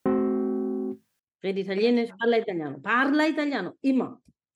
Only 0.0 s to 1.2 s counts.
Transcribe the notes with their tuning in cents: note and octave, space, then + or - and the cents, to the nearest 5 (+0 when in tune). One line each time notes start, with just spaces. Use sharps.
A3 -30 C4 +0 F#4 +25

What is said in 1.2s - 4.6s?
rede Italienisch, parla Italiano, parla Italiano, immer.